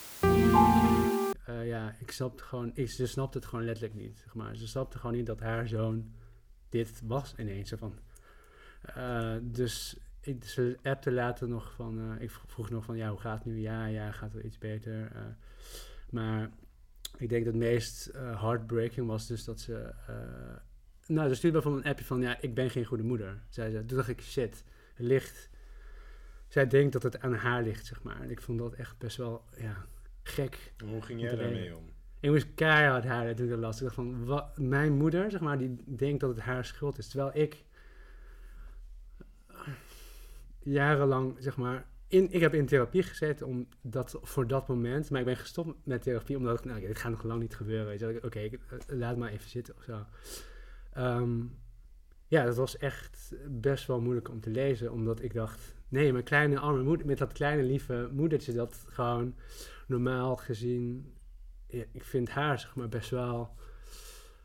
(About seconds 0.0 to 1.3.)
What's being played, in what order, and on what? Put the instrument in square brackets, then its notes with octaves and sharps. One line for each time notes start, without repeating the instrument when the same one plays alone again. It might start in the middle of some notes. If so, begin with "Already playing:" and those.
[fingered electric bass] A#1 F2 [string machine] A3 A#3 F4 [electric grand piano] G4
[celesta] G#5 A5 C6